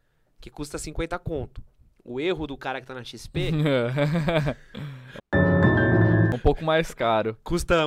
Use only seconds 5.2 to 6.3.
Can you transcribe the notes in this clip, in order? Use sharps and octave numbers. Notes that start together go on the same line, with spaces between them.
G1 F2 C#3 F#3 A6
B1 A2 F#3 A6
G6
A1 G#2 F3
A6
G#6